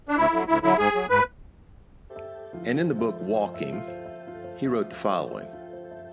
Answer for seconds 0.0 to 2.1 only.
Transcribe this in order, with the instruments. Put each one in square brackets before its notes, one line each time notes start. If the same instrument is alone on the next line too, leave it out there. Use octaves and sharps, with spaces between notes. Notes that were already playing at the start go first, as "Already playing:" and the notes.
[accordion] D4
D2 E4
D3 F#3
D2 E4
D3 F#3 E4
G#2 G#4
F#3
G#2 B4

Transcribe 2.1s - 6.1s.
And in the book Walking, he wrote the following